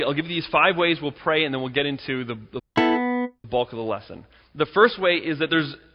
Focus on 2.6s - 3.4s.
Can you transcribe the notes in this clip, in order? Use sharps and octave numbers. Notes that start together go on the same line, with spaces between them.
B3 E4 A4